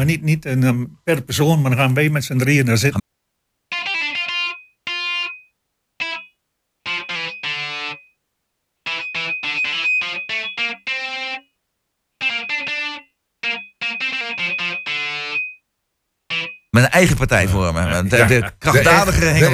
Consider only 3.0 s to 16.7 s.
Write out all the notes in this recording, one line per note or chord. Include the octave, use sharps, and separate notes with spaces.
F4
G4
E4
D4
F4
F4
F4
E4
F3
F3
E3
D3
E3
E3
D3
D3
E3
F3
A3
A#3
C4
C4
A#3
D4
D4
A#3
A#3
C4
C4
A#3
F3
F3
D3
E3